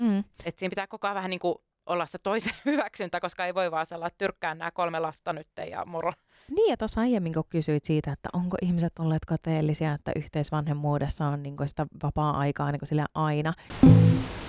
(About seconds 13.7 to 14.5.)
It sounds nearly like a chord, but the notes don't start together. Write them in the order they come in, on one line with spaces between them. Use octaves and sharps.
C4 E3 A2